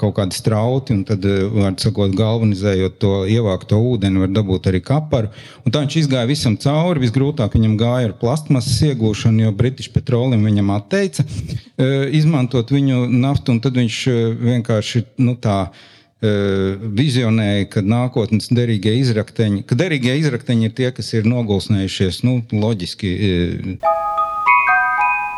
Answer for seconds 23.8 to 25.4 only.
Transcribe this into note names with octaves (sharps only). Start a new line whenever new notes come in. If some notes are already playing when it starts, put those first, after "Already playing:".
E5 G#5 D#6
D#6
B5 C#6 C7 C#7 D#7
F#5 D#6 G6
G#5 B5 D#7